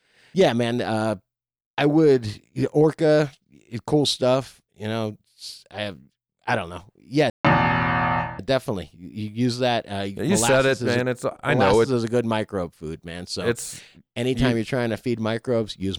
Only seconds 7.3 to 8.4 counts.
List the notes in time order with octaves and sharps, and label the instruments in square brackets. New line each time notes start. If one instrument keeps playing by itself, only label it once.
[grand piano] A1 E2 B2